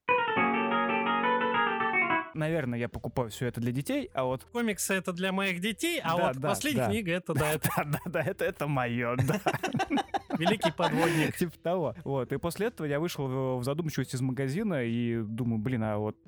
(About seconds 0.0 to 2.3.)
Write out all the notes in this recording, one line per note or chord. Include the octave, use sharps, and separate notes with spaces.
B4
A#4
A4
C#3 F#3 A#3 C#4 F#4 G#4
G4 A4
G#4 A#4
G4 A4
G#4 A#4
A4 B4
A4 B4
G#4 A#4
G4 A4
G4 A4
F#4
F4
E4 F#4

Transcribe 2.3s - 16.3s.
Наверное, я покупаю все это для детей, а вот Комиксы это для моих детей, а Да, вот да, последняя да. книга это да, это да, да, это, это мое, да. великий подводник. Типа того. Вот. И после этого я вышел в- в задумчивость из магазина и думаю, блин, а вот